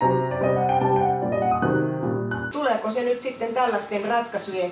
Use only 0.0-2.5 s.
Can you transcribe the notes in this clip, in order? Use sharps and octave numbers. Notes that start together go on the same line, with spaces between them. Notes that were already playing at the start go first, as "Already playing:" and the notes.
C3 F#3 A#5
D5
C3 G3 D#5
F#5
G5
C3 G3 A5
G5
F#5
A#2 G3 D5
D#5
F#5
D#6
C3 D#3 F#3 F#6
A#2 G3
F#6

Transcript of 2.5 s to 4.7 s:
tuleeko se nyt sitten tällaisten ratkaisujen